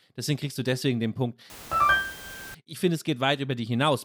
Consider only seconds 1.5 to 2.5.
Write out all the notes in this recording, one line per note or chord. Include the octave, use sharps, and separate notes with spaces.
E6
D6
G6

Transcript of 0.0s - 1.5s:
Deswegen kriegst du deswegen den Punkt.